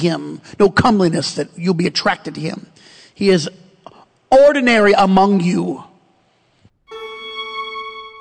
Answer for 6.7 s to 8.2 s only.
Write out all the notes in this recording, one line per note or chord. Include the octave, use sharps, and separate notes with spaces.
A4 C#6